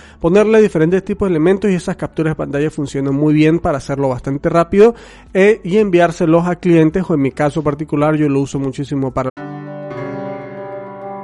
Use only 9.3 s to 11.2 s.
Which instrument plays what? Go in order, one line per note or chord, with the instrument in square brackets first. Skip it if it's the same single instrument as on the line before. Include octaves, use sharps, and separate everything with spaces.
[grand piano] D3 [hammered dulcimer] G3
[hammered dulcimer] F#4
G3
G3
[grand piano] B2
[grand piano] C#3 [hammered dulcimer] G3
[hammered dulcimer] G3
G3
G3
G3
G3
F#4
G3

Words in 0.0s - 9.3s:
ponerle diferentes tipos de elementos y esas capturas de pantalla funcionan muy bien para hacerlo bastante rápido eh, y enviárselos a clientes o en mi caso particular yo lo uso muchísimo para